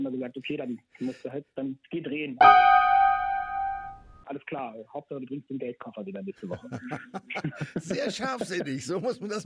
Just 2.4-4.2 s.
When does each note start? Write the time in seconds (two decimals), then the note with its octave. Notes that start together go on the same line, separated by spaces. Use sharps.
2.41 F#5 G5 D#6